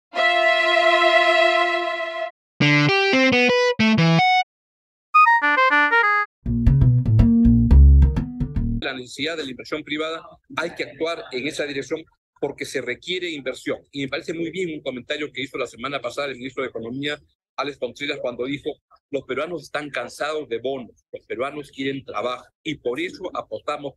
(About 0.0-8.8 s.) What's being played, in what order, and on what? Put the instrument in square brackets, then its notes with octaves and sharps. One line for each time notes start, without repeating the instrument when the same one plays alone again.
[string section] F4 E5
[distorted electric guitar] D3
G4
C4
B3
B4
A3
E3
F#5
[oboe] D#6
A#5
D4
C5
D4
A#4
G#4
[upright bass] A#1
C#3
B2
A2
A#3
A#1
C#2
D#3
B3
D3
D#1